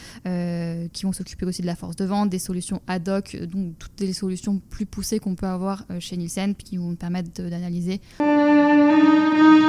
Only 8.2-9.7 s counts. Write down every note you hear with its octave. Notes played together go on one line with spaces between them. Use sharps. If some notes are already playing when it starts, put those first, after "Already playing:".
Already playing: D4
D#4
D#4